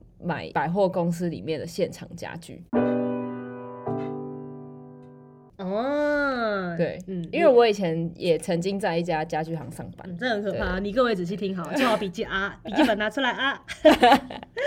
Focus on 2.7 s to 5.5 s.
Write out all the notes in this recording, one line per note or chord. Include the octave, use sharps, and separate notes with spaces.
B2 B3 D4 G4 B4
D3 B3 G4 E5